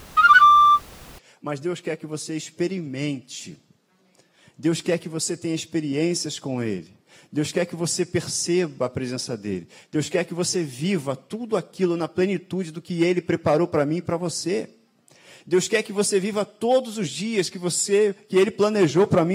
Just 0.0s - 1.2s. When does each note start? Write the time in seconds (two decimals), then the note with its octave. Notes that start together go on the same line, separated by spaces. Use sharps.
0.17 D#6
0.22 F6
0.28 D6
0.34 F#6
0.40 D6